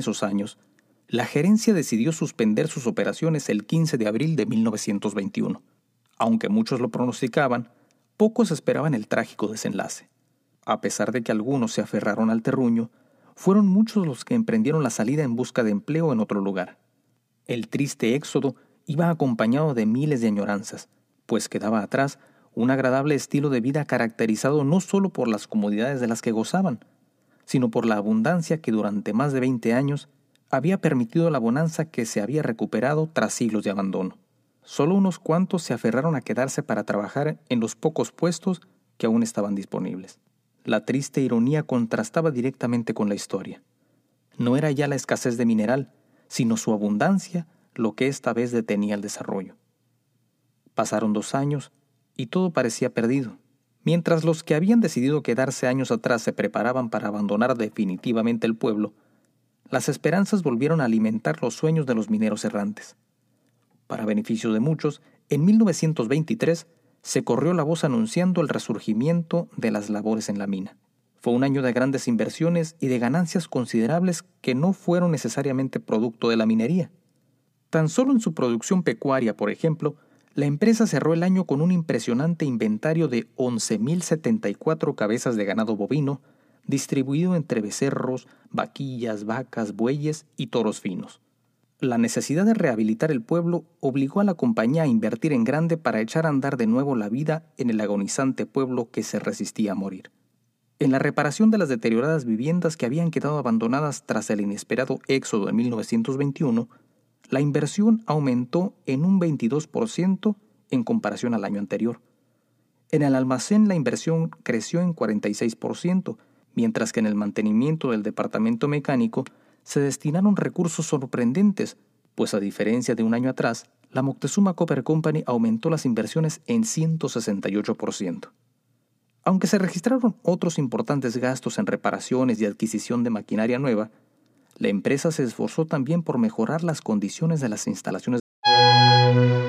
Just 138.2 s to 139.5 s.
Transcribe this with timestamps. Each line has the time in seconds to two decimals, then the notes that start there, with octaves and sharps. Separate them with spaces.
138.45 B2 B4 G#5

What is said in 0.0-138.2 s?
esos años, la gerencia decidió suspender sus operaciones el 15 de abril de 1921. Aunque muchos lo pronosticaban, pocos esperaban el trágico desenlace. A pesar de que algunos se aferraron al terruño, fueron muchos los que emprendieron la salida en busca de empleo en otro lugar. El triste éxodo iba acompañado de miles de añoranzas, pues quedaba atrás un agradable estilo de vida caracterizado no solo por las comodidades de las que gozaban, sino por la abundancia que durante más de 20 años había permitido la bonanza que se había recuperado tras siglos de abandono. Solo unos cuantos se aferraron a quedarse para trabajar en los pocos puestos que aún estaban disponibles. La triste ironía contrastaba directamente con la historia. No era ya la escasez de mineral, sino su abundancia lo que esta vez detenía el desarrollo. Pasaron dos años y todo parecía perdido. Mientras los que habían decidido quedarse años atrás se preparaban para abandonar definitivamente el pueblo, las esperanzas volvieron a alimentar los sueños de los mineros errantes. Para beneficio de muchos, en 1923 se corrió la voz anunciando el resurgimiento de las labores en la mina. Fue un año de grandes inversiones y de ganancias considerables que no fueron necesariamente producto de la minería. Tan solo en su producción pecuaria, por ejemplo, la empresa cerró el año con un impresionante inventario de 11.074 cabezas de ganado bovino, distribuido entre becerros, vaquillas, vacas, bueyes y toros finos. La necesidad de rehabilitar el pueblo obligó a la compañía a invertir en grande para echar a andar de nuevo la vida en el agonizante pueblo que se resistía a morir. En la reparación de las deterioradas viviendas que habían quedado abandonadas tras el inesperado éxodo de 1921, la inversión aumentó en un 22% en comparación al año anterior. En el almacén la inversión creció en 46%, mientras que en el mantenimiento del departamento mecánico se destinaron recursos sorprendentes, pues a diferencia de un año atrás, la Moctezuma Copper Company aumentó las inversiones en 168%. Aunque se registraron otros importantes gastos en reparaciones y adquisición de maquinaria nueva, la empresa se esforzó también por mejorar las condiciones de las instalaciones